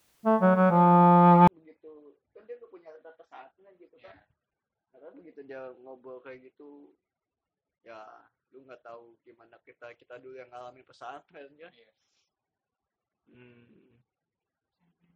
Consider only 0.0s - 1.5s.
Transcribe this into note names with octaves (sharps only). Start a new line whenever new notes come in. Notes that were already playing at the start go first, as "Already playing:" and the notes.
A3
F#3
F#3
F3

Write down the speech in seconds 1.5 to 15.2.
begitu kan dia gak punya rata gitu kan? Karena begitu dia ngobrol kayak gitu ya lu nggak tahu gimana kita kita dulu yang ngalamin pesantren ya Iya. hmm.